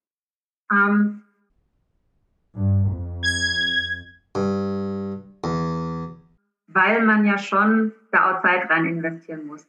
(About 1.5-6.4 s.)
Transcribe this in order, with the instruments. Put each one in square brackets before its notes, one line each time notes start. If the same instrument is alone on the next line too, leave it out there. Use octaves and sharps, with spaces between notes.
[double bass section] G2
F2
[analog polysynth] G#6
[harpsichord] G2
E2